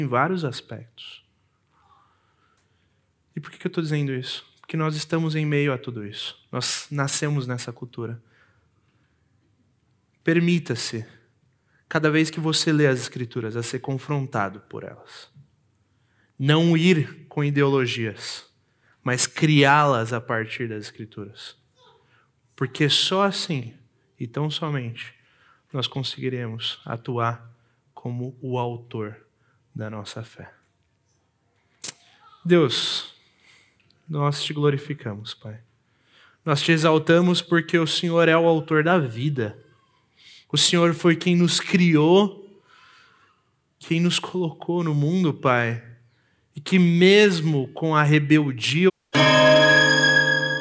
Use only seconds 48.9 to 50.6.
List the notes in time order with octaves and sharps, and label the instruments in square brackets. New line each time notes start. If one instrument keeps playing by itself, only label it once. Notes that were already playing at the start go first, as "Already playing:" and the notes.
[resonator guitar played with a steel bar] D3 C4 D#4 [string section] G#6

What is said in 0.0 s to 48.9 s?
em vários aspectos. E por que eu estou dizendo isso? Porque nós estamos em meio a tudo isso. Nós nascemos nessa cultura. Permita-se, cada vez que você lê as Escrituras, a ser confrontado por elas. Não ir com ideologias, mas criá-las a partir das Escrituras. Porque só assim, e tão somente, nós conseguiremos atuar como o autor da nossa fé. Deus, nós te glorificamos, Pai. Nós te exaltamos porque o Senhor é o autor da vida. O Senhor foi quem nos criou, quem nos colocou no mundo, Pai. E que mesmo com a rebeldia